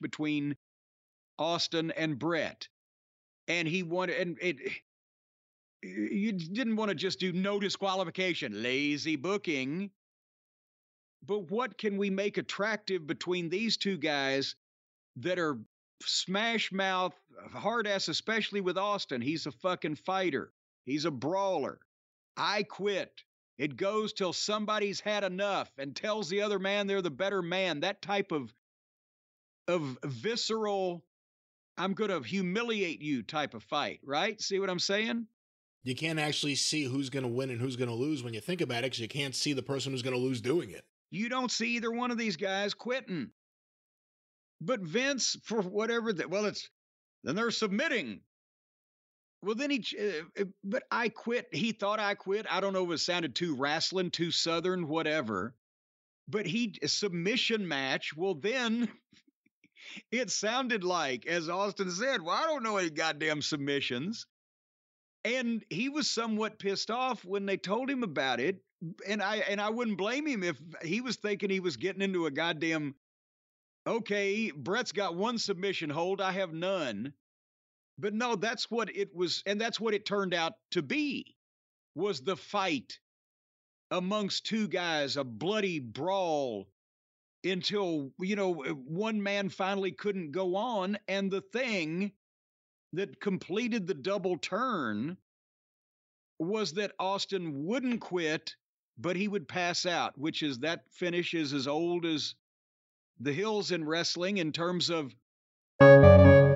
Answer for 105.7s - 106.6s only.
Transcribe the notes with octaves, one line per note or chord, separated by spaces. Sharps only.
C#3 C#5
F#2 D5
D5
C#3 C#5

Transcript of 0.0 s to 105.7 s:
between Austin and Bret. And he wanted, and it, you didn't want to just do no disqualification, lazy booking. But what can we make attractive between these two guys that are smash mouth, hard ass, especially with Austin? He's a fucking fighter, he's a brawler. I quit. It goes till somebody's had enough and tells the other man they're the better man. That type of of visceral, I'm going to humiliate you type of fight, right? See what I'm saying? You can't actually see who's going to win and who's going to lose when you think about it because you can't see the person who's going to lose doing it. You don't see either one of these guys quitting. But Vince, for whatever that, well, it's then they're submitting. Well, then he, uh, uh, but I quit. He thought I quit. I don't know if it sounded too wrestling, too southern, whatever. But he, submission match. Well, then it sounded like, as Austin said, well, I don't know any goddamn submissions. And he was somewhat pissed off when they told him about it. And I and I wouldn't blame him if he was thinking he was getting into a goddamn okay, Bret's got one submission hold, I have none. But no, that's what it was, and that's what it turned out to be was the fight amongst two guys, a bloody brawl until, you know, one man finally couldn't go on. And the thing that completed the double turn was that Austin wouldn't quit, but he would pass out, which is that finish is as old as the hills in wrestling in terms of